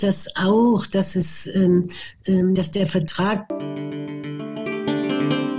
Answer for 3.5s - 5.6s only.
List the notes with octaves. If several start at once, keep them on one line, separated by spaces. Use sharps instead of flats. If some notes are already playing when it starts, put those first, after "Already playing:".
Already playing: G3 D4 E4
D3
D3
D3
D3
D3
A3
A3
G4
A3
D3 D4
G3
C4
D3
C4
D3